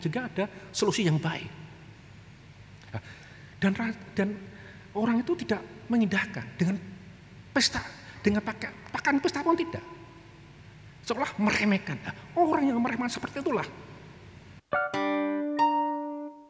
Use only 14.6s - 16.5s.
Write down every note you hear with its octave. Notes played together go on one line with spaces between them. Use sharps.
D5 F#5 F6
G3 D4
A#5